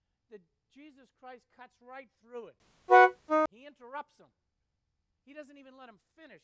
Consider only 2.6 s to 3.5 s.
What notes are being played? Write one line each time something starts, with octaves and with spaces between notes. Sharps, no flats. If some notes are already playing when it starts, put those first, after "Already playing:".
F#4 B4 F#5
D#4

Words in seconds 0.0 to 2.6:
that Jesus Christ cuts right through it.